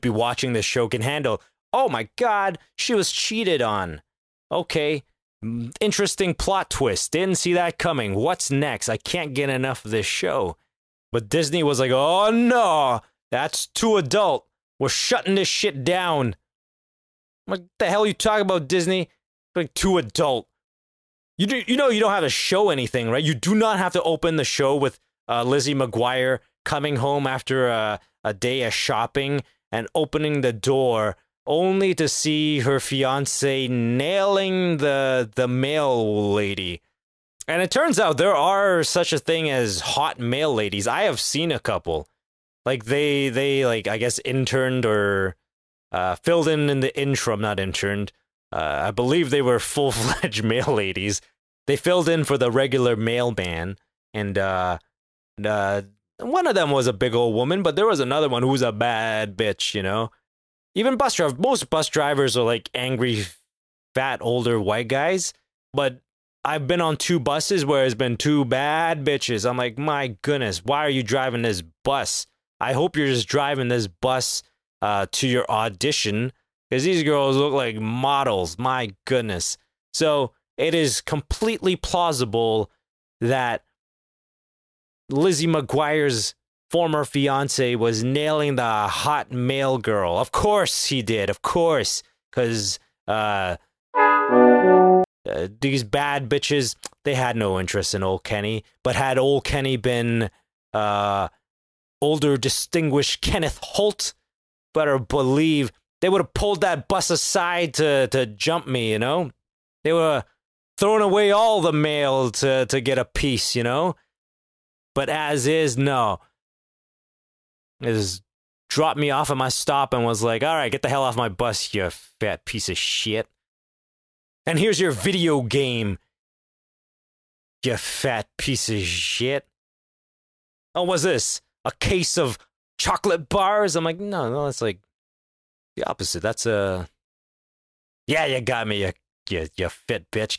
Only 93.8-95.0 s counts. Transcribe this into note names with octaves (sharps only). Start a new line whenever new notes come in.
D4 G#4 B4
B2 D4
F#3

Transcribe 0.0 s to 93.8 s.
be watching this show can handle. Oh my God, she was cheated on. Okay, Interesting plot twist. Didn't see that coming. What's next? I can't get enough of this show. But Disney was like, oh no, that's too adult. We're shutting this shit down. What the hell are you talking about, Disney? Like, too adult. You, do, you know you don't have to show anything, right? You do not have to open the show with uh, Lizzie McGuire coming home after a, a day of shopping and opening the door only to see her fiance nailing the the mail lady. And it turns out there are such a thing as hot mail ladies. I have seen a couple. Like they they like I guess interned or uh, filled in in the interim, not interned. Uh, I believe they were full fledged mail ladies. They filled in for the regular mailman, and uh, uh, one of them was a big old woman, but there was another one who was a bad bitch, you know. Even bus drivers, most bus drivers are like angry, fat, older white guys. But I've been on two buses where it's been two bad bitches. I'm like, my goodness, why are you driving this bus? I hope you're just driving this bus uh, to your audition because these girls look like models. My goodness. So it is completely plausible that Lizzie McGuire's former fiance was nailing the hot male girl. Of course he did. Of course, because uh,